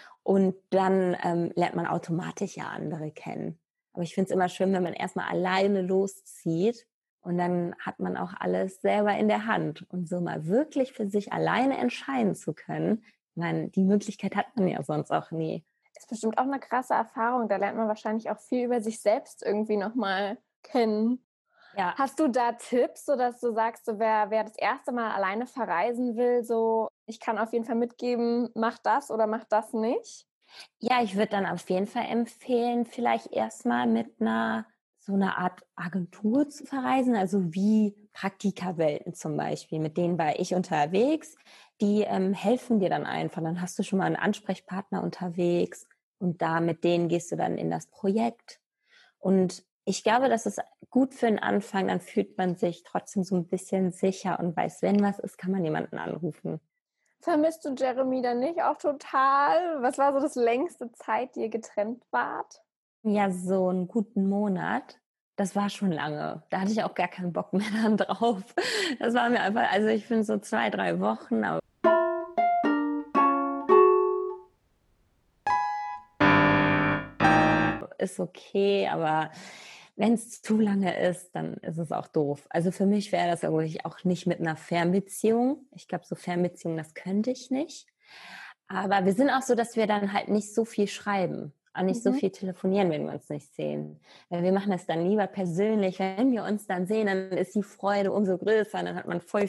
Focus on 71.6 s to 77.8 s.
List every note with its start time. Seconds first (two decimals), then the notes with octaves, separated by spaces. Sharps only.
71.84 F4 E5 B5
72.38 F5
72.64 D4 A#4
73.15 C#4 F4 C#5 A5
73.69 F#4 G#4 A5
75.47 G#5 B5
76.20 G#1 G2 D4
77.20 A1 A#2 D#4 G5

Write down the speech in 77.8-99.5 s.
ist okay, aber wenn es zu lange ist, dann ist es auch doof. Also für mich wäre das wirklich auch nicht mit einer Fernbeziehung. Ich glaube, so Fernbeziehung, das könnte ich nicht. Aber wir sind auch so, dass wir dann halt nicht so viel schreiben, auch nicht mhm. so viel telefonieren, wenn wir uns nicht sehen. Weil wir machen das dann lieber persönlich. Wenn wir uns dann sehen, dann ist die Freude umso größer, dann hat man voll